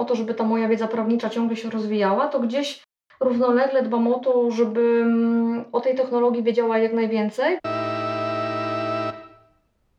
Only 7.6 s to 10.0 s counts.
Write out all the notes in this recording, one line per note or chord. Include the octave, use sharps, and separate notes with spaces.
A2 D#4 E4 G4 E5 E6